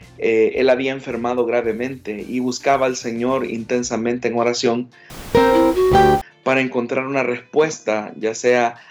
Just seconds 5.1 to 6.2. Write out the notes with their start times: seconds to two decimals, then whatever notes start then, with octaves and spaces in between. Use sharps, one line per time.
5.35 C4 A#4 C5
5.53 E4
5.75 F#4
5.92 D2 G4 G5